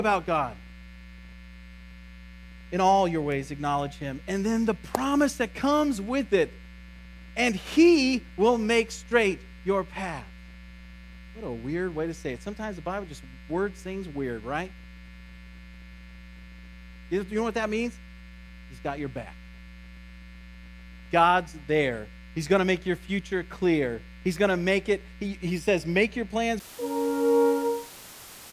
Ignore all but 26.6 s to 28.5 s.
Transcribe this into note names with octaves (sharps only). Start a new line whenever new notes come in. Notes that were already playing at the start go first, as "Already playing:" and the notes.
C#4 A#4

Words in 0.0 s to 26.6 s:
about God. In all your ways, acknowledge Him. And then the promise that comes with it, and He will make straight your path. What a weird way to say it. Sometimes the Bible just words things weird, right? You know what that means? He's got your back. God's there. He's going to make your future clear. He's going to make it, he, he says, make your plans,